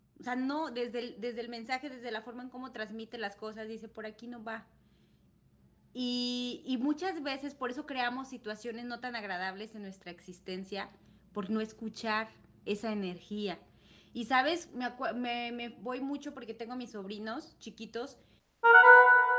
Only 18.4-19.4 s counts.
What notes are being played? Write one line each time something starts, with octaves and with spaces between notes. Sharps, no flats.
A#4
F#5
B4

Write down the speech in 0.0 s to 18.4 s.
o sea, no, desde el, desde el mensaje, desde la forma en cómo transmite las cosas, dice, por aquí no va. Y, y, muchas veces por eso creamos situaciones no tan agradables en nuestra existencia, por no escuchar esa energía. Y sabes, me, me, voy mucho porque tengo a mis sobrinos chiquitos